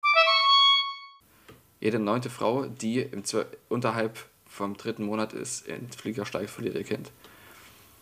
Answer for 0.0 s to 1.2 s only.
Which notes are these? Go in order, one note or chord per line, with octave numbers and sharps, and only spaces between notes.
D6
E5
C#6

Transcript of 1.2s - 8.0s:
jede neunte Frau, die im Zwe unterhalb vom dritten Monat ist, in den Flieger steigt, verliert ihr Kind.